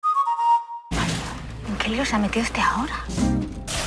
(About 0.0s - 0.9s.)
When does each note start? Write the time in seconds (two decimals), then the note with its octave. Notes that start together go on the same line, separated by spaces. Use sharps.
0.04 D#6
0.15 C#6
0.26 A#5
0.37 A#5